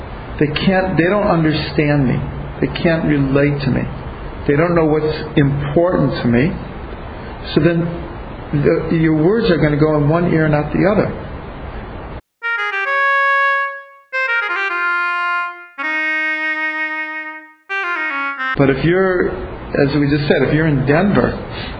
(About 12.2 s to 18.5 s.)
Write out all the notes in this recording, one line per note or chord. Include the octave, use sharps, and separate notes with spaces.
A#4
G#4
G4
C#5
C5
A#4
G#4
F4
G4
F4
C#4
D#4
G4
F4
D#4
C#4
C4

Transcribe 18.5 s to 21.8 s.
But if you're, as we just said, if you're in Denver